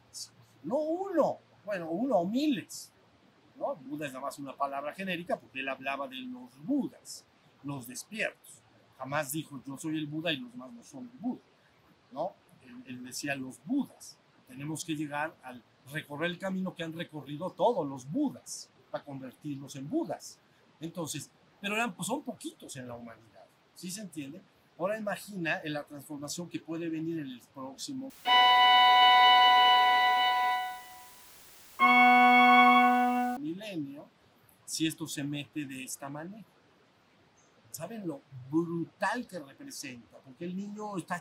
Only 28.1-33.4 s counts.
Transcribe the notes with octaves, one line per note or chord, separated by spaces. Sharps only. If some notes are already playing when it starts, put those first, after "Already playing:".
F#5 B5
B3 C#6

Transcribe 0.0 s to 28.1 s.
decir. No uno, bueno, uno o miles. ¿no? Buda es nada más una palabra genérica porque él hablaba de los budas, los despiertos. Jamás dijo yo soy el Buda y los demás no son el Buda. ¿no? Él decía los budas. Tenemos que llegar al recorrer el camino que han recorrido todos los budas para convertirlos en budas. Entonces, pero eran, pues son poquitos en la humanidad. ¿Sí se entiende? Ahora imagina en la transformación que puede venir en el próximo